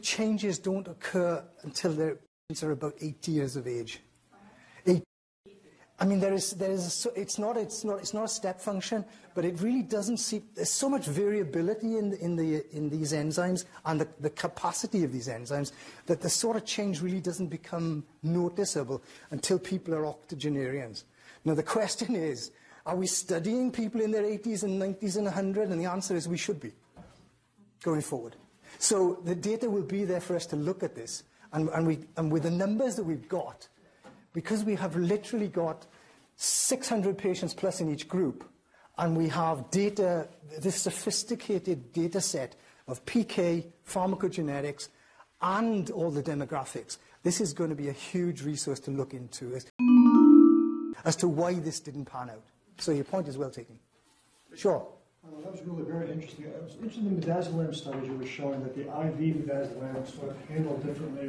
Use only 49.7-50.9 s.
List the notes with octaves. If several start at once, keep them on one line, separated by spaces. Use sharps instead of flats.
B3
D4
A#3
D4
E4